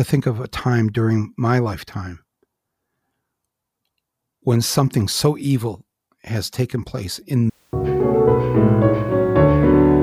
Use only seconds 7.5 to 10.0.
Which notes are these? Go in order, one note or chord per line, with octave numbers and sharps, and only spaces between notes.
C#2 F#4
F#4
B2 A3 C#4 G#4
A4
B1 B4
A2 G#3
G#2 C#5
F#3 C#4
D2 C#5
D3 F#3 B3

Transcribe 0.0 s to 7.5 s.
to think of a time during my lifetime when something so evil has taken place in